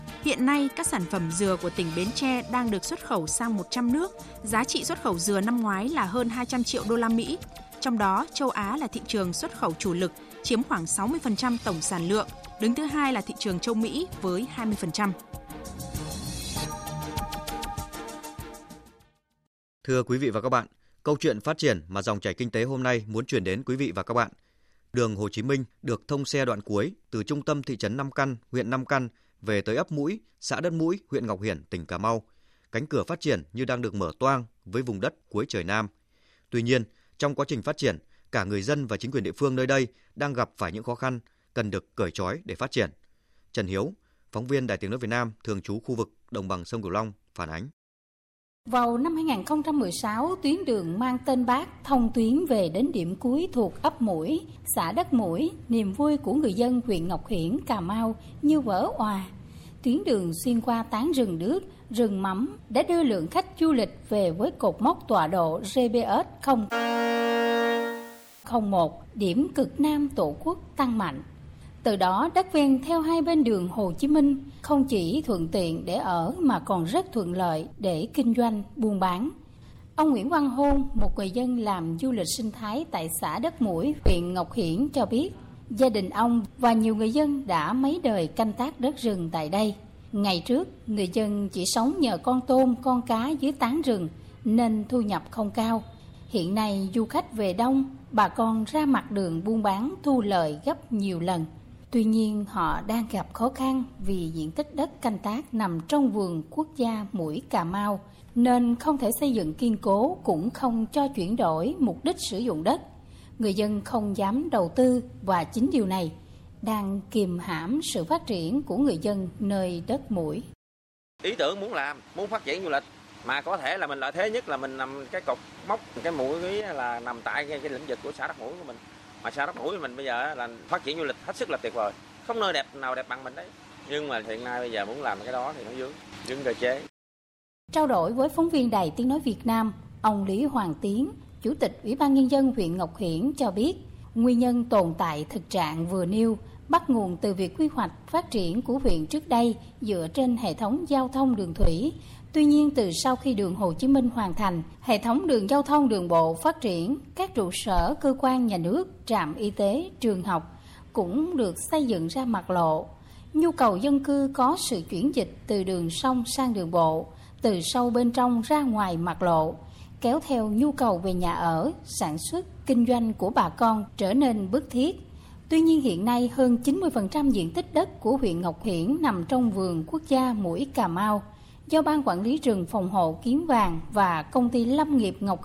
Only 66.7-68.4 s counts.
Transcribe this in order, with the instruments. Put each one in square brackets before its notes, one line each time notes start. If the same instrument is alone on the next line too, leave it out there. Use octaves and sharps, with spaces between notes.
[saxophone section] A#3 C#4 D4 A#4